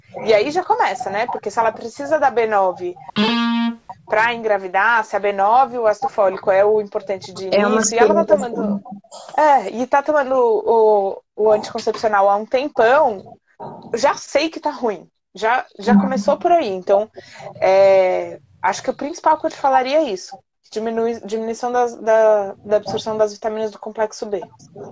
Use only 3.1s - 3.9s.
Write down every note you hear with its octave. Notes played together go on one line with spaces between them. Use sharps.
G#3
A4
A#3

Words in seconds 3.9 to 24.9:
para engravidar, se a B9 o ácido fólico é o importante de é início, é e ela tá tomando. É, e tá tomando o, o anticoncepcional há um tempão, já sei que tá ruim. Já, já começou por aí. Então, é, acho que o principal que eu te falaria é isso diminui, diminuição das, da, da absorção das vitaminas do complexo B.